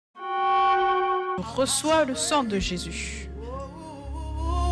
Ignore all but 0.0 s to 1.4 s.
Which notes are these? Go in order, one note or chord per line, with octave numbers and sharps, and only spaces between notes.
F#4 G5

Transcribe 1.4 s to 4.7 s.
Reçois le sang de Jésus.